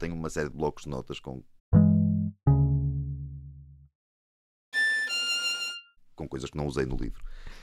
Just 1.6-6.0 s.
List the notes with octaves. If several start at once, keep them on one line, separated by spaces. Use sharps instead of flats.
G2 E3 G#3
D2 C#3
A6
F6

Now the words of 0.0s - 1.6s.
Tenho uma série de blocos de notas com,